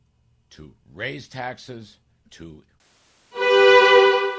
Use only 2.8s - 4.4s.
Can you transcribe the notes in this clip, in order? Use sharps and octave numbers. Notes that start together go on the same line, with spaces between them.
G4 B4